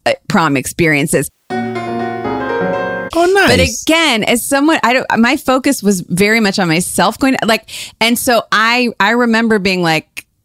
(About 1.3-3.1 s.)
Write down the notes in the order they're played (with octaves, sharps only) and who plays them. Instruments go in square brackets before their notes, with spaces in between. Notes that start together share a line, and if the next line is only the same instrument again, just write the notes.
[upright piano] A#2 [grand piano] F#4
[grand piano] F4
[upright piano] A#3
[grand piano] F#4
[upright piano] C2 [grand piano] G#4
[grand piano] C5
A#4
[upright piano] F#3
[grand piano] C5